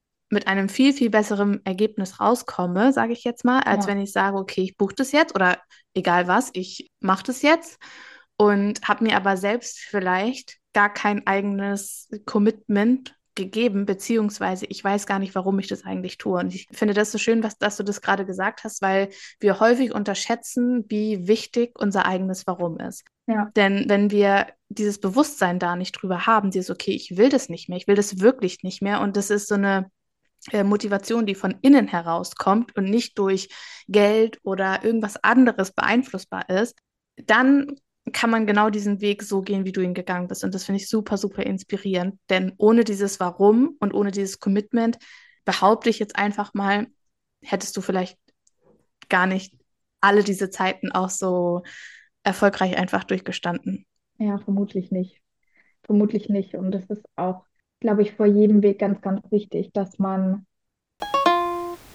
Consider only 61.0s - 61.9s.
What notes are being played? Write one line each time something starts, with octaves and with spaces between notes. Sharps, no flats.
G#5
C#5
F4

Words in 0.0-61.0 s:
mit einem viel, viel besseren Ergebnis rauskomme, sage ich jetzt mal, als ja. wenn ich sage, okay, ich buche das jetzt oder egal was, ich mache das jetzt und habe mir aber selbst vielleicht gar kein eigenes Commitment gegeben, beziehungsweise ich weiß gar nicht, warum ich das eigentlich tue. Und ich finde das so schön, was, dass du das gerade gesagt hast, weil wir häufig unterschätzen, wie wichtig unser eigenes Warum ist. Ja. Denn wenn wir dieses Bewusstsein da nicht drüber haben, dieses, okay, ich will das nicht mehr, ich will das wirklich nicht mehr und das ist so eine Motivation, die von innen herauskommt und nicht durch Geld oder irgendwas anderes beeinflussbar ist, dann kann man genau diesen Weg so gehen, wie du ihn gegangen bist. Und das finde ich super, super inspirierend. Denn ohne dieses Warum und ohne dieses Commitment, behaupte ich jetzt einfach mal, hättest du vielleicht gar nicht alle diese Zeiten auch so erfolgreich einfach durchgestanden. Ja, vermutlich nicht. Vermutlich nicht. Und das ist auch glaube ich, vor jedem Weg ganz, ganz wichtig, dass man,